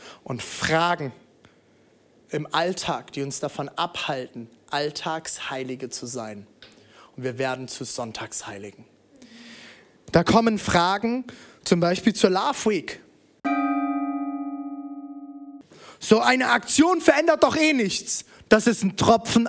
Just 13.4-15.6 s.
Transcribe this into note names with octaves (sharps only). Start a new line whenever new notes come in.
C#4 D4 F5 D#6 D7